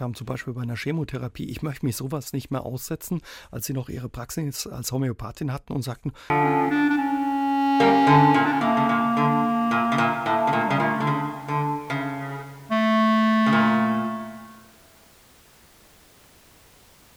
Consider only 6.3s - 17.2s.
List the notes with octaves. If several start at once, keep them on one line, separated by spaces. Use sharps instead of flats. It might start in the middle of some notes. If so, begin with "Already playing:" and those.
Already playing: D3 F3
C#4
D4
D4
C#4
G3 A#3
D3
A#2
D4
C#4
A2 A#3
C#3
A#2
D3
A#2
C#3
A#2
A2 A#3
C#3
A#2 A3
C#3 G3
A#2 A3
D3
C#3
D3
C#3
A3
C#3
A#2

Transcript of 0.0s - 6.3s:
haben, zum Beispiel bei einer Chemotherapie, ich möchte mich sowas nicht mehr aussetzen, als Sie noch Ihre Praxis als Homöopathin hatten und sagten,